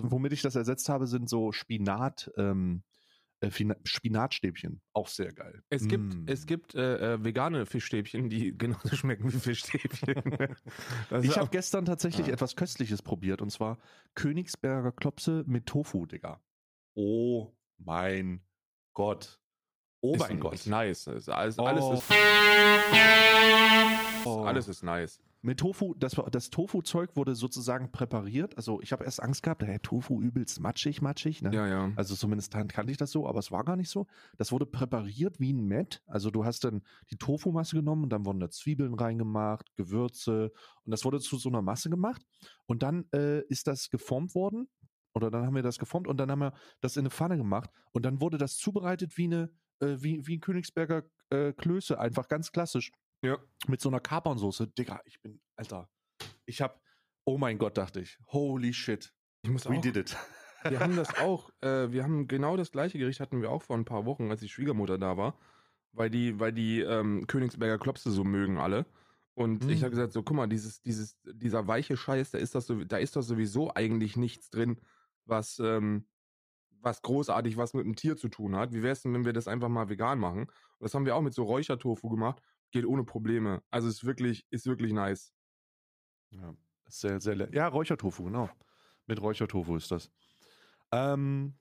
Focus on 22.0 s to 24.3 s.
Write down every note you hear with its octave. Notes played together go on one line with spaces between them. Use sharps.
G#3
A3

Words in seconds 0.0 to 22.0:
womit ich das ersetzt habe, sind so Spinat, ähm, äh, Spinatstäbchen, auch sehr geil. Es gibt, mm. es gibt äh, äh, vegane Fischstäbchen, die genauso schmecken wie Fischstäbchen. ich habe gestern tatsächlich ja. etwas Köstliches probiert und zwar Königsberger Klopse mit Tofu, Digga. Oh mein Gott. Oh ist mein Gott. Ist nice. Ist alles, alles, ist,